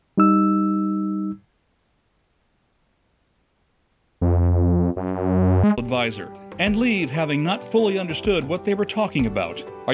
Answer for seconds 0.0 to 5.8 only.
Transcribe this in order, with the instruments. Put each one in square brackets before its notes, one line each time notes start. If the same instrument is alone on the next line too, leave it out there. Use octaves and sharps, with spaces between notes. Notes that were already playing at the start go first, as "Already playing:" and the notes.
[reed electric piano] G3 D#4 E6
[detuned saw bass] F2
F#2
G#3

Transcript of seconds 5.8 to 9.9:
advisor and leave having not fully understood what they were talking about? Are